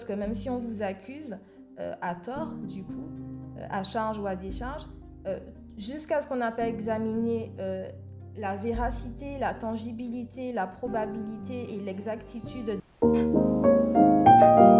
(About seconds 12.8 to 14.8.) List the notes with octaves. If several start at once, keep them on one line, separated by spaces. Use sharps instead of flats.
D#2 A#4
D#3 G#3 C4 D#4
D#2 C#5
D#3 G#3 C4 D#4 F5
A#1 G5
D#5
A#2 G3 A#3 F5